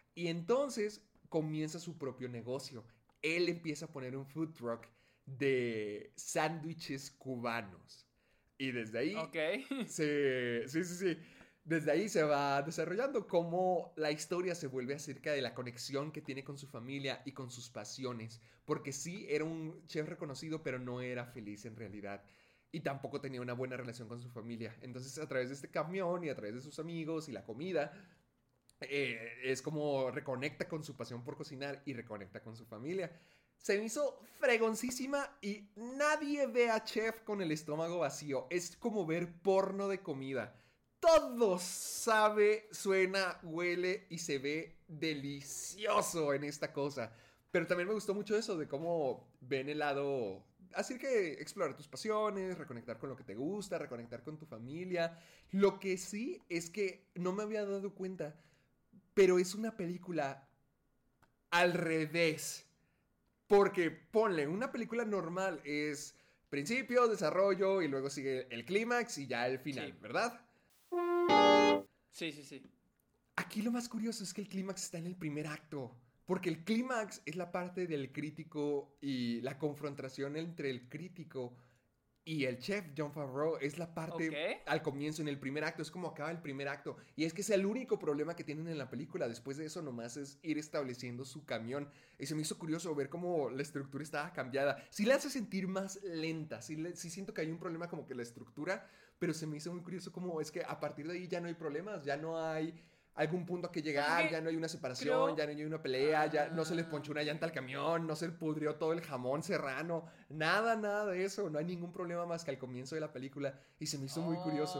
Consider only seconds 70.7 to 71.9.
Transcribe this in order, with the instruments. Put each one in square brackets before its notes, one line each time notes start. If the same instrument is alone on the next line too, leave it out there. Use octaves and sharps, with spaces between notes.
[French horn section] F4
[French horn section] G2 A#2 [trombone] D4 [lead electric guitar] G#4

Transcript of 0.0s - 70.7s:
Y entonces comienza su propio negocio. Él empieza a poner un food truck de sándwiches cubanos. Y desde ahí... Ok. sí, sí, sí desde ahí se va desarrollando cómo la historia se vuelve acerca de la conexión que tiene con su familia y con sus pasiones, porque sí era un chef reconocido, pero no era feliz en realidad. Y tampoco tenía una buena relación con su familia. Entonces a través de este camión y a través de sus amigos y la comida, eh, es como reconecta con su pasión por cocinar y reconecta con su familia. Se me hizo fregoncísima y nadie ve a Chef con el estómago vacío. Es como ver porno de comida todo sabe, suena, huele y se ve delicioso en esta cosa. Pero también me gustó mucho eso de cómo ven el lado. Así que explorar tus pasiones, reconectar con lo que te gusta, reconectar con tu familia. Lo que sí es que no me había dado cuenta, pero es una película al revés. Porque ponle, una película normal es principio, desarrollo y luego sigue el clímax y ya el final, ¿verdad?